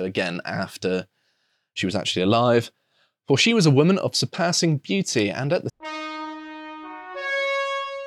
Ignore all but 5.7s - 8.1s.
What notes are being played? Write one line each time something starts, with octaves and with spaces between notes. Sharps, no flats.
D#4
D#4
F#4
C#5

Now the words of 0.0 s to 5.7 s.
again after she was actually alive, for she was a woman of surpassing beauty, and at the